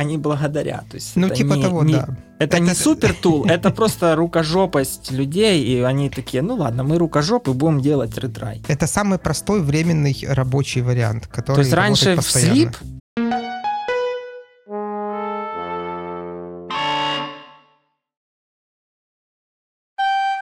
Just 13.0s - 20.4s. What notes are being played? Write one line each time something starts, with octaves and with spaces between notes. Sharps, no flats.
A#3
F#5
G#5
B4
G#3
A4
F2
D3 C4 C#5 A5
G5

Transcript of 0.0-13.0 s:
не благодаря. То есть ну, типа не, того, не, да. Это, это не супер тул, это просто рукожопость людей, и они такие, ну ладно, мы рукожопы будем делать ретрай. Это самый простой временный рабочий вариант, который То есть раньше в слип